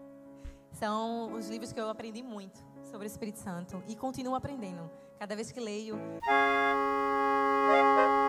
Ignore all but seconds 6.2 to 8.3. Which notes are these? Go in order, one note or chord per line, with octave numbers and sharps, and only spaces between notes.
A#5
C#4 G#4 F5 G#5
D#5
C#5 F5
C5 D#5